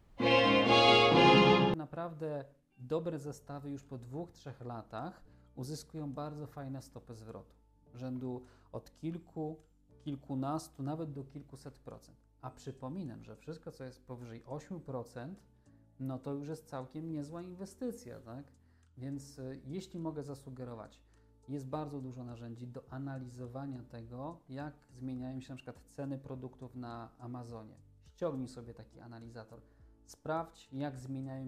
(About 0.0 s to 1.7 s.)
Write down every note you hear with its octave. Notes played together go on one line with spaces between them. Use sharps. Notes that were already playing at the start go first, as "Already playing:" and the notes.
A#2 C#4 F4 C5
G#2
A#2 G#4 C#5 F5
A#2
C3 E3 F4 G#4 C5
C#3 F3
E3 G3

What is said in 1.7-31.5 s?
naprawdę dobre zestawy już po 2-3 latach uzyskują bardzo fajne stopy zwrotu, rzędu od kilku, kilkunastu, nawet do kilkuset procent. A przypominam, że wszystko, co jest powyżej 8%, no to już jest całkiem niezła inwestycja, tak? Więc y, jeśli mogę zasugerować, jest bardzo dużo narzędzi do analizowania tego, jak zmieniają się na przykład ceny produktów na Amazonie. Ściągnij sobie taki analizator. Sprawdź, jak zmieniają